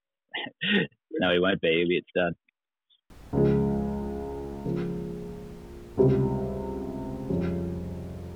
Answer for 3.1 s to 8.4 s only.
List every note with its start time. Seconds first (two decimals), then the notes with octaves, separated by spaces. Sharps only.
3.33 C#2 C#3 F3 G#3
4.65 C#3 F3 A#3 C#4
5.97 C#2 C3 G3
7.29 F2 C#3 G3 C#4 F4